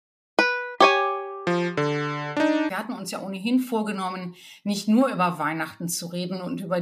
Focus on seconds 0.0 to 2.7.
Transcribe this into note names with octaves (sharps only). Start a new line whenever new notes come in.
B4
G4 C#5 G#5
F3
D3
D4 D#4